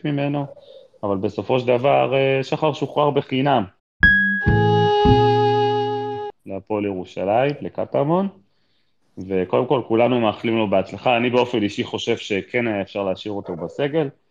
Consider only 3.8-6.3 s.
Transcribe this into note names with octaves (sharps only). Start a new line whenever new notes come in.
G3 G#6
A2 E3 G#4
A#2 C4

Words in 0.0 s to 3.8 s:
ממנו, אבל בסופו של דבר uh, שחר שוחרר בחינם